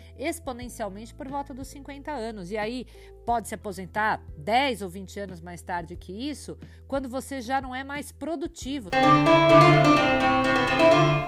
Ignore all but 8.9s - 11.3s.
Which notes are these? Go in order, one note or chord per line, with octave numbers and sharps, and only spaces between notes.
C4
D3 D4
D3 E4
D3 E4
F4
F2
D4
A2 C4
A2 C4
A2 C4
B3
F3 C4
E4
D3 F4